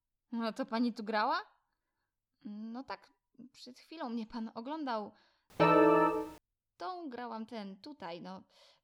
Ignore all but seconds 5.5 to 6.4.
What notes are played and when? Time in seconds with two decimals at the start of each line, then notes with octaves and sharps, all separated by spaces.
5.60 E3 D#4 A4 D5 E6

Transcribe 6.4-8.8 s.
Tą grałam ten, tutaj, no.